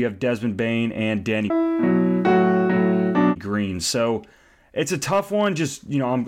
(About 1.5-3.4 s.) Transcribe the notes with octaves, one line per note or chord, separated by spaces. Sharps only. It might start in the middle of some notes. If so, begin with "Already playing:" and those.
Already playing: E4
B2 F#3
A2 F#3 F#4
A2 F#3
B2 F#3 D4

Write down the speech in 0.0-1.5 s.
have Desmond Bane and Danny